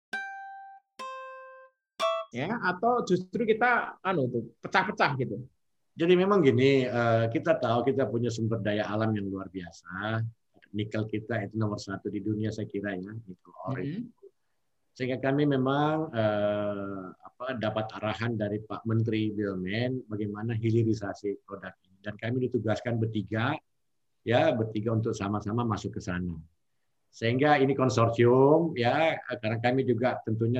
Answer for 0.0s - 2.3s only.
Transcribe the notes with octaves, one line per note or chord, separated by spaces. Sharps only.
G5
C5
E5 C#6 D6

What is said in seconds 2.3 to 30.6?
ya atau justru kita anu tuh pecah-pecah gitu. Jadi memang gini, eh, kita tahu kita punya sumber daya alam yang luar biasa. Nikel kita itu nomor satu di dunia saya kira ya, nikel ore. Mm -hmm sehingga kami memang eh, apa, dapat arahan dari Pak Menteri BUMN bagaimana hilirisasi produk ini dan kami ditugaskan bertiga ya bertiga untuk sama-sama masuk ke sana sehingga ini konsorsium ya karena kami juga tentunya